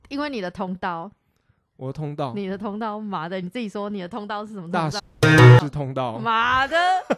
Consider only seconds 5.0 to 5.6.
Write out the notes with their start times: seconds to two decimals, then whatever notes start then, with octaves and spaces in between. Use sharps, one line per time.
5.23 D#3
5.38 B2